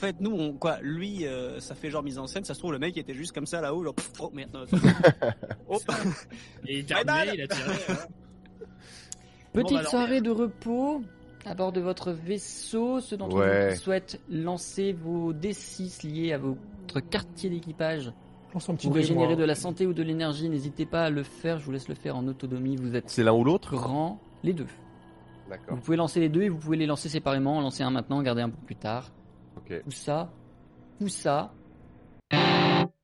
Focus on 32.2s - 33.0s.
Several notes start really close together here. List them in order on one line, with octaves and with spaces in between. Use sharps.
D3 F3 G4